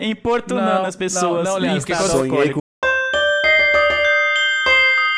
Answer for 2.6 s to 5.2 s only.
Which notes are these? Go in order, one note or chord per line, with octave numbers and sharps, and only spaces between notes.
C5 G6
D5 G7
D#5 C7
D5
D5 D#6
D5
G6
G7
C5 C7
D#6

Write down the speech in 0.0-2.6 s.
Importunando Não, as pessoas. não, não, Leandro, porque quando- Sonhei alcoólico.